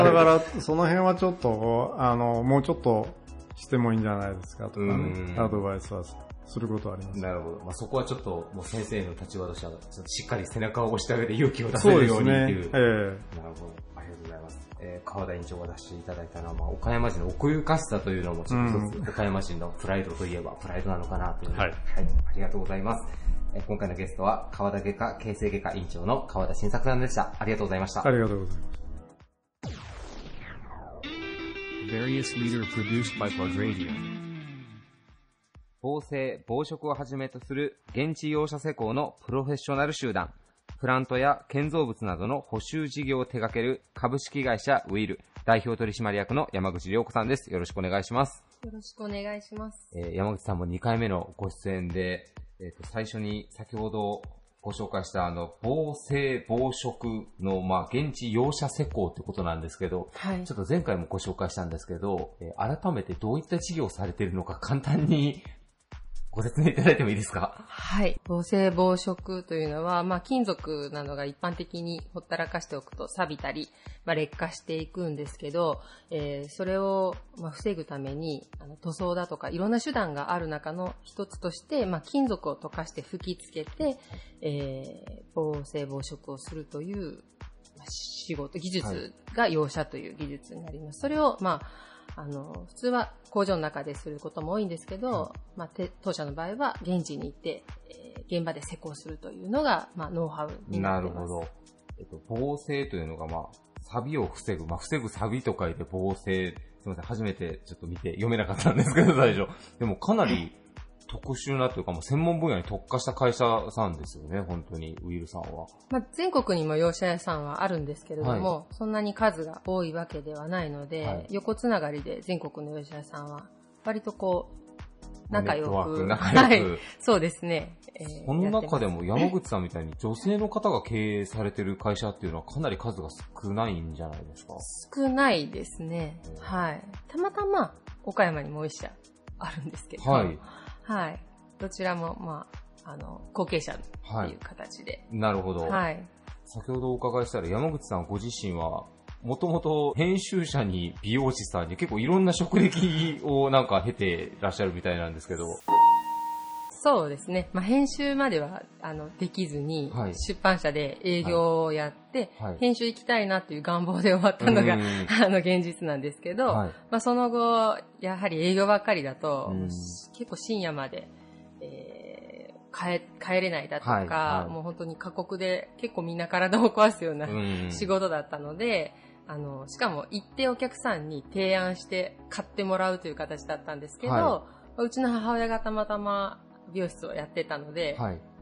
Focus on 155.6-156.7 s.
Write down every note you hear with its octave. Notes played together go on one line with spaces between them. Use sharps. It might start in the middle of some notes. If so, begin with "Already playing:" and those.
A#5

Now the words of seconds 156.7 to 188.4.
そうですね。まあ、編集までは、あの、できずに、はい出版社で営業をやって、はい編集行きたいなっていう願望で終わったのが、うんあの、現実なんですけど、はいまあ、その後、やはり営業ばっかりだと、うん結構深夜まで、えー帰、帰れないだとか、はいはいもう本当に過酷で結構みんな体を壊すようなうん仕事だったので、あの、しかも行ってお客さんに提案して買ってもらうという形だったんですけど、はうちの母親がたまたま美容室をやってたので、はい。